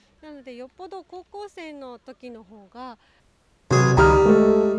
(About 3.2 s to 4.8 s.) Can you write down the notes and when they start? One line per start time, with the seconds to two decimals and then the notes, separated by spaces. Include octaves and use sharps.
3.71 B1 C3 G#4
3.97 C#2 D#3 G3 A#5 D#6 F6
4.25 G#3 A3 A4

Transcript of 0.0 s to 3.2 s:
なのでよっぽど高校生の時の方が